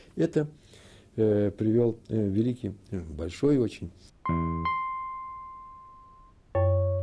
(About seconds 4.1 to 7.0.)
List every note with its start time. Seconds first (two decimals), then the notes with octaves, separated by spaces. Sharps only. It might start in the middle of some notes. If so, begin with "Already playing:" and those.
4.26 E2 C6
4.65 C6
6.55 F#2 C#5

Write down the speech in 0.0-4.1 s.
Это э, привел э, великий, э, большой очень